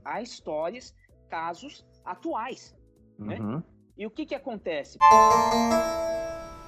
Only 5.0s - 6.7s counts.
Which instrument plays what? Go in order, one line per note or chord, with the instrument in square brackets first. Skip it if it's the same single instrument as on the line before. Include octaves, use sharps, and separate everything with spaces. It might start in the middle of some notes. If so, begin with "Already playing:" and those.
Already playing: [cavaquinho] D5 A5 C6
[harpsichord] A3
A#3
A#3
E4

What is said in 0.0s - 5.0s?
há histórias, casos atuais, né? Uhum. E o que que acontece?